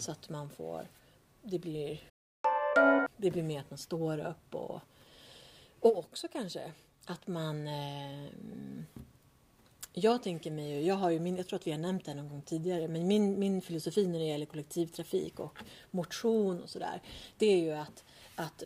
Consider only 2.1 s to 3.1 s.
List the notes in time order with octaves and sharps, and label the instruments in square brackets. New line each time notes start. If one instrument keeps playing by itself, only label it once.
[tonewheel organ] C5 D5 [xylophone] A5
[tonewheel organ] C#4 B4 F#5 [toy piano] E5 G#5 [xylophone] F6